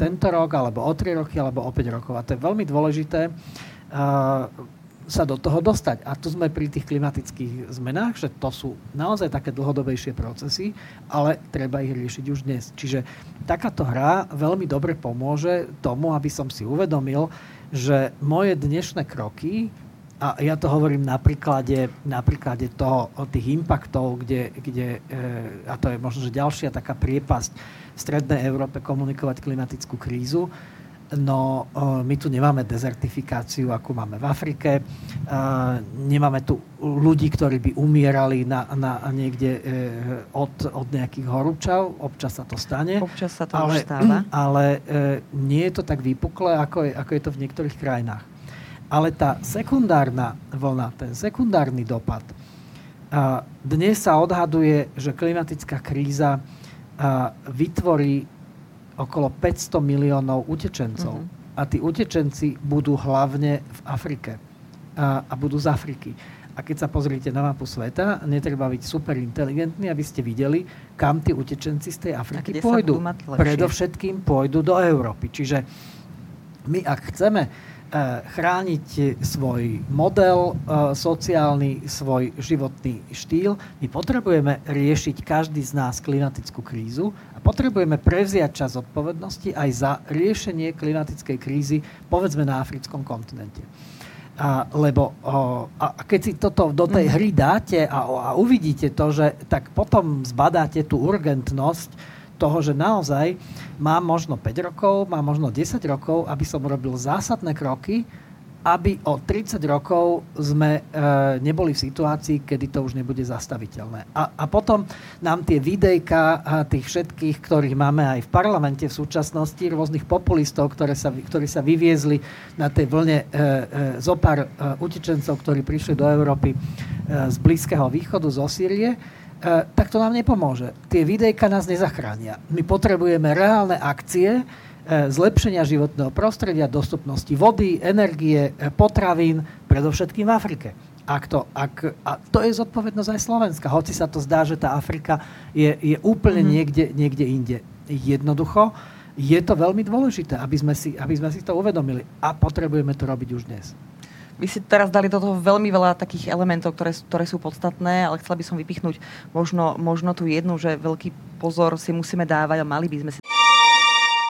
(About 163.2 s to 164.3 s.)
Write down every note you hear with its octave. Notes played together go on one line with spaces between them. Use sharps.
A#5 D6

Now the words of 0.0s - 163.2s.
tento rok, alebo o 3 roky, alebo o 5 rokov. A to je veľmi dôležité. Uh, sa do toho dostať. A tu sme pri tých klimatických zmenách, že to sú naozaj také dlhodobejšie procesy, ale treba ich riešiť už dnes. Čiže takáto hra veľmi dobre pomôže tomu, aby som si uvedomil, že moje dnešné kroky a ja to hovorím na príklade, na príklade toho, tých impaktov, kde, kde, e, a to je možno, že ďalšia taká priepasť v Strednej Európe komunikovať klimatickú krízu, No, my tu nemáme dezertifikáciu, ako máme v Afrike. Nemáme tu ľudí, ktorí by umierali na, na niekde e, od, od nejakých horúčav. Občas sa to stane. Občas sa to ale, stáva. Ale e, nie je to tak vypuklé, ako je, ako je to v niektorých krajinách. Ale tá sekundárna vlna, ten sekundárny dopad, dnes sa odhaduje, že klimatická kríza vytvorí okolo 500 miliónov utečencov. Mm-hmm. A tí utečenci budú hlavne v Afrike. A, a budú z Afriky. A keď sa pozriete na mapu sveta, netreba byť super inteligentný, aby ste videli, kam tí utečenci z tej Afriky pôjdu. Predovšetkým pôjdu do Európy. Čiže my, ak chceme chrániť svoj model eh, sociálny, svoj životný štýl. My potrebujeme riešiť každý z nás klimatickú krízu a potrebujeme prevziať čas odpovednosti aj za riešenie klimatickej krízy, povedzme na africkom kontinente. A, lebo o, a keď si toto do tej mhm. hry dáte a, a uvidíte to, že tak potom zbadáte tú urgentnosť, toho, že naozaj mám možno 5 rokov, mám možno 10 rokov, aby som robil zásadné kroky, aby o 30 rokov sme e, neboli v situácii, kedy to už nebude zastaviteľné. A, a potom nám tie videjka a tých všetkých, ktorých máme aj v parlamente v súčasnosti, rôznych populistov, ktoré sa, ktorí sa vyviezli na tej vlne e, e, zo pár e, utečencov, ktorí prišli do Európy e, z Blízkeho východu, zo Sýrie, tak to nám nepomôže. Tie videjka nás nezachránia. My potrebujeme reálne akcie, e, zlepšenia životného prostredia, dostupnosti vody, energie, e, potravín, predovšetkým v Afrike. Ak to, ak, a to je zodpovednosť aj Slovenska, hoci sa to zdá, že tá Afrika je, je úplne mm-hmm. niekde, niekde inde. Jednoducho je to veľmi dôležité, aby sme, si, aby sme si to uvedomili. A potrebujeme to robiť už dnes. Vy si teraz dali do toho veľmi veľa takých elementov, ktoré, ktoré sú podstatné, ale chcela by som vypichnúť možno, možno tú jednu, že veľký pozor si musíme dávať a mali by sme si